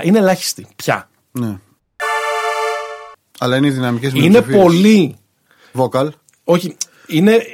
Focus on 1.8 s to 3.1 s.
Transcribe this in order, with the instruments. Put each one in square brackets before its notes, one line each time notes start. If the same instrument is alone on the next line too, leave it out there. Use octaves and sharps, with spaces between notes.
[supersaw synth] A4 D5 F5 [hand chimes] C#6 F#6 A6